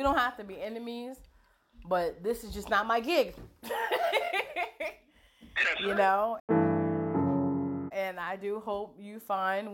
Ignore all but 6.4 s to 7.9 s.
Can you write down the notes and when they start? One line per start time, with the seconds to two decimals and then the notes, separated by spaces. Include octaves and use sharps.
6.49 G2 E3 A3
7.14 F#2 C#3 F3